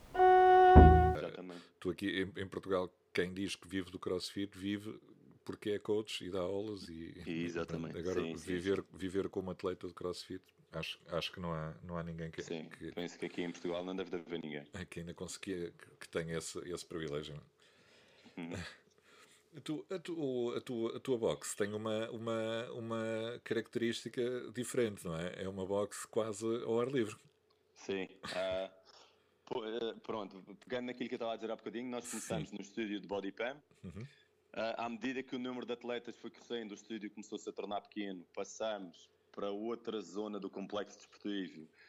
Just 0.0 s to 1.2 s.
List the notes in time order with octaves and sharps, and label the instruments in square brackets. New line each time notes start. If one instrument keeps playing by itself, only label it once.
[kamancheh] F#4
[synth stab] A1 D#2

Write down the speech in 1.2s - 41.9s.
Exatamente. Tu aqui em Portugal, quem diz que vive do crossfit, vive porque é coach e dá aulas e exatamente agora sim, viver sim. viver como atleta de CrossFit acho, acho que não há não há ninguém que, sim, que penso que aqui em Portugal não deve haver ninguém que ainda conseguia que, tenha esse, esse privilégio hum. a, tu, a, tu, a, tua, a tua box tem uma, uma, uma característica diferente, não é? É uma box quase ao ar livre. Sim. Uh, pronto, pegando naquilo que eu estava a dizer há bocadinho, nós começamos Sim. no estúdio de Bodypam. Uhum. Uh, à medida que o número de atletas foi crescendo, o estúdio começou-se a tornar pequeno, passamos para outra zona do complexo desportivo,